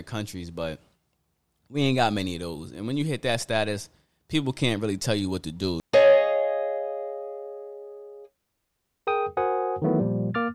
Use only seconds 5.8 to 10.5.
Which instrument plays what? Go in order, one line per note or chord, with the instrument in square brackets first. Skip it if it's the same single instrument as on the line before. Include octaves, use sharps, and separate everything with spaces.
[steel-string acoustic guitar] G#4 C#5 D#5 F5
[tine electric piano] G#4 A#4 G5 D#6
F#4 A#4 C5 F#5 G#5 D#6
D#3 E3 F#3 A3 B3 E4
A#2 F3 G3
A#3 D6 F6 A6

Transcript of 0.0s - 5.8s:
countries, but we ain't got many of those. And when you hit that status, people can't really tell you what to do.